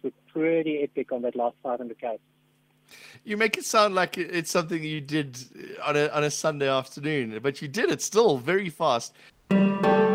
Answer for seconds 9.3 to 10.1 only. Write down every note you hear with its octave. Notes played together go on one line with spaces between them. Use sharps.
G3
G3 A3 A4